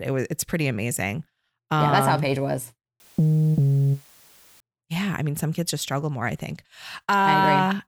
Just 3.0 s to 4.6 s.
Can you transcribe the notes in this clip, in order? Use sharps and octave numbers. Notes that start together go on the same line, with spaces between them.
D#3
C#3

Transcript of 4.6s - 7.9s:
Yeah, I mean, some kids just struggle more. I think. Uh, I agree.